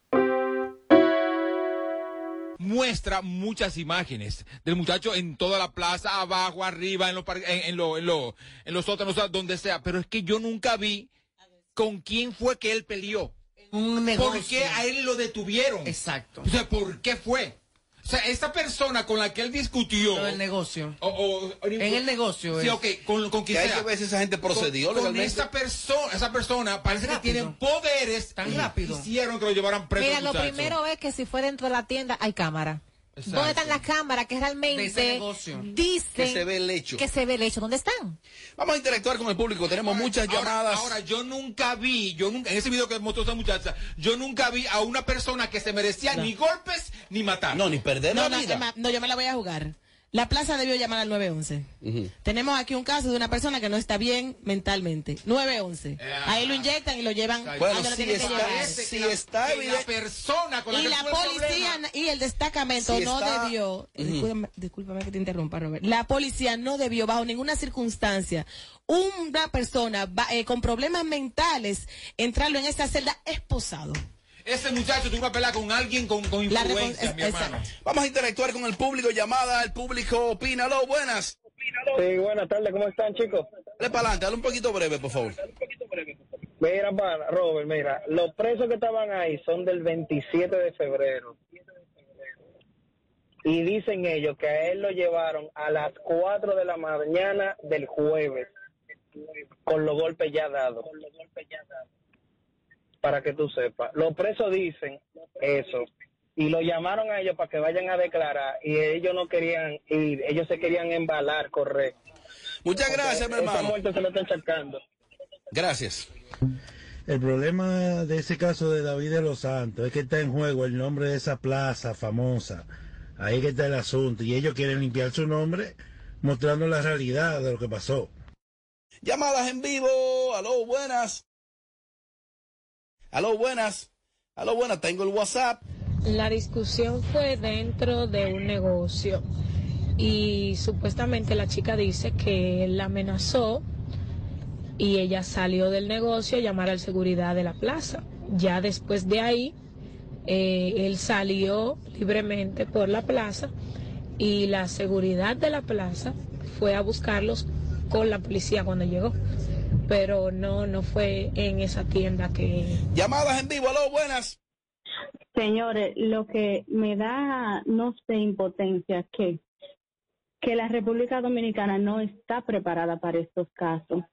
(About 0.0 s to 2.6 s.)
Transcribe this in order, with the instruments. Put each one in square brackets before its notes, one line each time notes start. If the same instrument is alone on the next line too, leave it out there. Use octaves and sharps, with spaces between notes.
[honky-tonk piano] C4 G4
E4 F#4 C#5